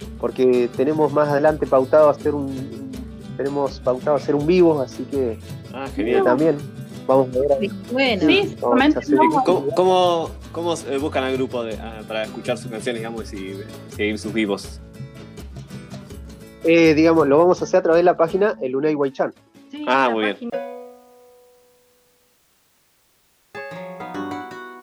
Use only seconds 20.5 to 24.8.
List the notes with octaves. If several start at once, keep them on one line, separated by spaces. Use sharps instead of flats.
B3 B4 C#5 F5
G#4 C#5 A5
F3 F#3
B3 D#4 F5
G2 F#4
E4 F#5
F#4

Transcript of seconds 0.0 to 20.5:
porque tenemos más adelante pautado hacer un tenemos pautado hacer un vivo, así que Ah, genial. también vamos a ver. ahí. Bueno. Sí. ¿Cómo, cómo, cómo se buscan al grupo de- ah, para escuchar sus canciones, digamos, y seguir sus vivos? Eh, digamos, lo vamos a hacer a través de la página El Unai Waichan. Sí, Ah, la muy bien.